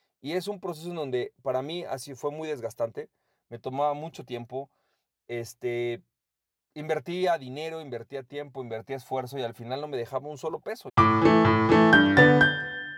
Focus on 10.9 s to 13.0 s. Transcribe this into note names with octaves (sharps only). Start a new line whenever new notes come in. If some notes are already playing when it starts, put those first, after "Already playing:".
A2 D6
E3 A3
A2
E3 A3
G2 G6
D3 B3 A6
G6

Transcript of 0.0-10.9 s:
y es un proceso en donde para mí así fue muy desgastante, me tomaba mucho tiempo, este, invertía dinero, invertía tiempo, invertía esfuerzo y al final no me dejaba un solo peso.